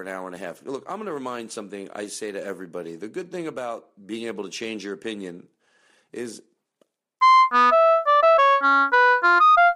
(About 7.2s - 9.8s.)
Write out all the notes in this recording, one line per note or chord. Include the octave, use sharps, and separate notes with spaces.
C6
B3
E5
D5
E5
C#5
C#4
B4
F4
D#6
F5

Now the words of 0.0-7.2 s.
an hour and a half. Look, I'm going to remind something I say to everybody. The good thing about being able to change your opinion is